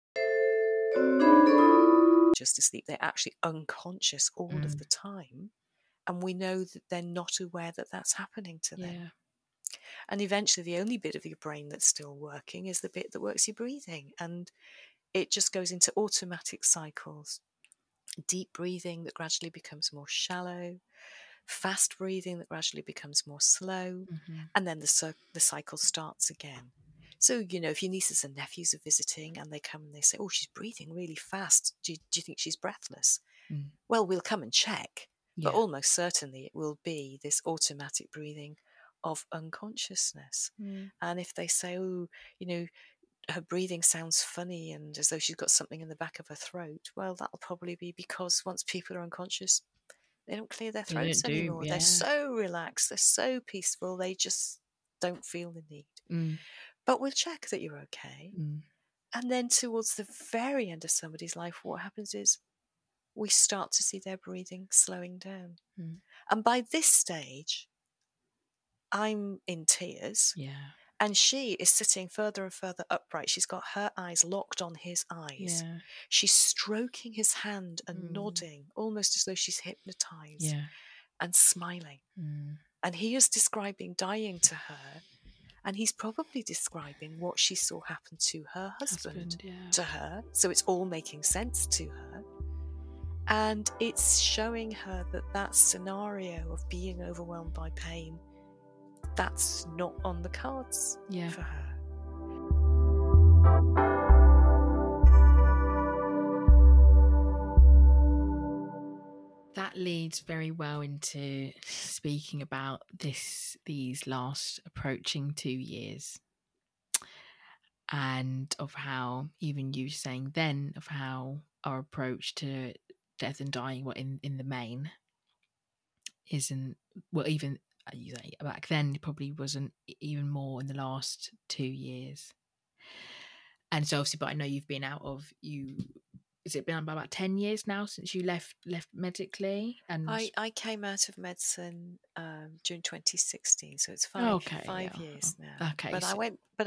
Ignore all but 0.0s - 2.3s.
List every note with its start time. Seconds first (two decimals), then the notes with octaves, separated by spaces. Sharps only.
0.16 A4 C5 E5
0.92 C4 F#4 C#5 D5
1.19 D4 D#4 G#4 C5 E5 B5
1.46 A4 D5 B5 C#6
1.58 E4 F4 D5 C#6 D#6